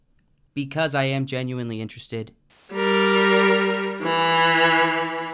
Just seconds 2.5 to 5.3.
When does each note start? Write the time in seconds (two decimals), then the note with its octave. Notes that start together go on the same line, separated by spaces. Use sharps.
2.73 G3 A#4
4.02 E3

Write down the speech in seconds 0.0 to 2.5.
because I am genuinely interested.